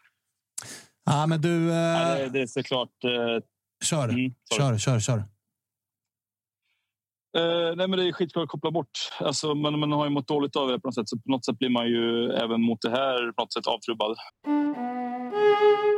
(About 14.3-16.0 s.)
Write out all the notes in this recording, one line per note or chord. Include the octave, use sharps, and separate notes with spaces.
D4
B3
G#4